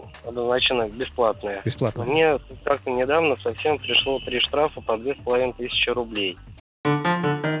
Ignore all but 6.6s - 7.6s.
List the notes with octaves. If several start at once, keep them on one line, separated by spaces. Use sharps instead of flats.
D3
F3
D3
D#3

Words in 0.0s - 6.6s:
обозначена бесплатная. Бесплатно. Мне как-то недавно совсем пришло три штрафа по две с половиной тысячи рублей.